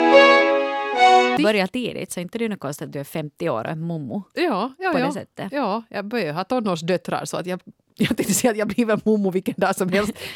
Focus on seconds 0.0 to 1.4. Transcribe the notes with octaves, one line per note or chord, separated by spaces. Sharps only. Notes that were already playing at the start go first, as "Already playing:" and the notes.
Already playing: B3 E4 G#4
C#5
C#4 G#4
B3 F#4 F#5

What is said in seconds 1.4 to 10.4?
har börjat tidigt så är inte det något konstigt att du är 50 år och är mommo. Ja, ja, På det ja. sättet. ja, jag börjar ha tonårsdöttrar så att jag, jag tänkte säga att jag blir väl mommo vilken dag som helst.